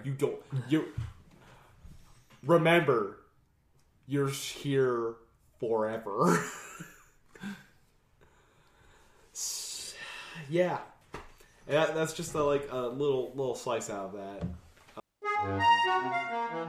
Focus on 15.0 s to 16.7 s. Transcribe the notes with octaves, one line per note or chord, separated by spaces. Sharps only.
G#4
G2
A#5
F#4
C3
F5
A#3
E3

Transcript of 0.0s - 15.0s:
You don't. You remember, you're here forever. S- yeah, that's just a, like a little little slice out of that.